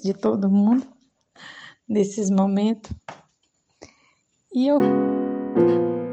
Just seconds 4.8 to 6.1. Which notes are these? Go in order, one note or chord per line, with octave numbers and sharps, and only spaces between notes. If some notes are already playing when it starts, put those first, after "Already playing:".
Already playing: C#3 G#3 B3 F#4
A#2 F3 B3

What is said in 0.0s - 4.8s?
de todo mundo, nesses momentos. E eu